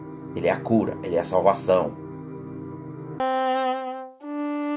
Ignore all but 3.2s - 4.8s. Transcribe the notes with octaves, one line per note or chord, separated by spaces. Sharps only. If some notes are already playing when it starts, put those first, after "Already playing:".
Already playing: C4
D4